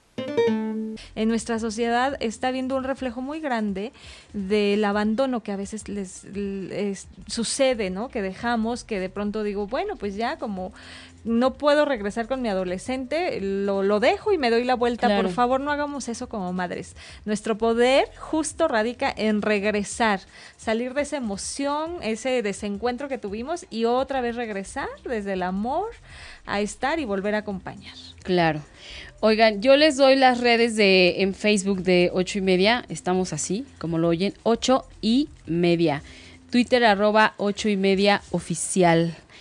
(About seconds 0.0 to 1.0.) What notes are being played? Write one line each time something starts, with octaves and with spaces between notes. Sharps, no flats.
C4
D4
A#4
A3